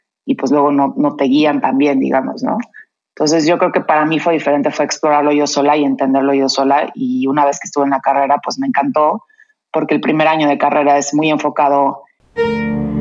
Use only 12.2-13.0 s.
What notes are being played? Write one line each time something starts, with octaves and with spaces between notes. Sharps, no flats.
D2 D3 F3 A#4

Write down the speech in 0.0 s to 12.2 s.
y pues luego no, no te guían también, digamos, ¿no? Entonces yo creo que para mí fue diferente, fue explorarlo yo sola y entenderlo yo sola y una vez que estuve en la carrera pues me encantó porque el primer año de carrera es muy enfocado